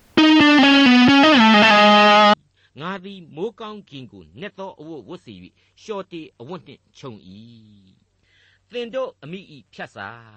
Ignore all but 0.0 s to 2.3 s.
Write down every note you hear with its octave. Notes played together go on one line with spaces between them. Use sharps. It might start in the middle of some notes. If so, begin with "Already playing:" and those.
D#4
D4
C4
C#4
B3
C#4
D#4
A3
G#3
A3
G#3